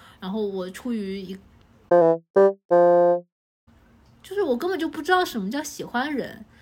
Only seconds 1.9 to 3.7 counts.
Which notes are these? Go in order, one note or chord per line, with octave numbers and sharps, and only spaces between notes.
F3
E3
G3
F3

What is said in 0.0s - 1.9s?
然后我出于一，